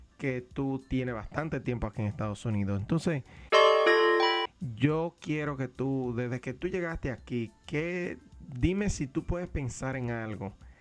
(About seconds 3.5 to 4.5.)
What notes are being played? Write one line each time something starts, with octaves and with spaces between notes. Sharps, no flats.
G4 A4 D5 D#5 C6 C#6
F4 A4 G#6 A#6
G5 B5